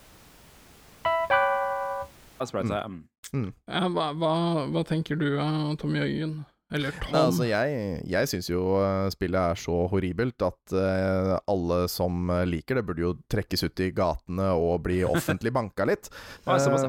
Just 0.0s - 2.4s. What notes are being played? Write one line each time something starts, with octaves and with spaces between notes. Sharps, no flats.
E5 B5
C#5 G5 B5 D6 F#6